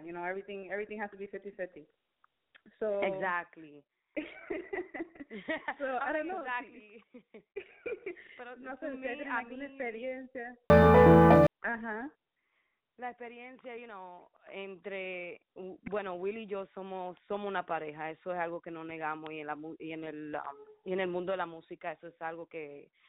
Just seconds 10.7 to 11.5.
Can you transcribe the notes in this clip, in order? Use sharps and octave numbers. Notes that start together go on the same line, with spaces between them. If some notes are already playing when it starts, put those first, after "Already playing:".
Already playing: E2 A3 D5
A3
B4
E3
D3 D5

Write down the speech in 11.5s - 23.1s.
Ajá. La experiencia, you know, entre bueno, Willie y yo somos somos una pareja, eso es algo que no negamos y en la y en el um, y en el mundo de la música eso es algo que